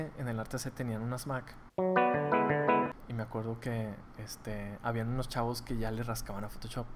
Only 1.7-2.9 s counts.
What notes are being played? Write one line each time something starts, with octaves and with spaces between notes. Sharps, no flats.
F#3
B3 F#4 B4 D5
D3
G#3 B3 E4 B4
D3
G#3 B3 E4 B4